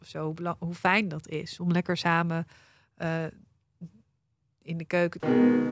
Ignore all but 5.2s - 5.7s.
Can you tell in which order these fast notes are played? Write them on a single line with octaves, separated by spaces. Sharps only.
D#3 B2 G#3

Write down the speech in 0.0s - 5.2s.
Of zo, hoe, hoe fijn dat is om lekker samen eh, in de keuken